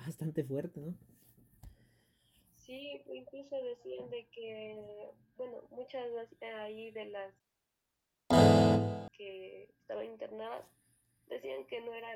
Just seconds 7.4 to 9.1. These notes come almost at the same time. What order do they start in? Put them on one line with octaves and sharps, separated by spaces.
E2 E3 G#2 D3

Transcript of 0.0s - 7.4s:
bastante fuerte, ¿no? Sí, incluso decían de que, bueno, muchas ahí de las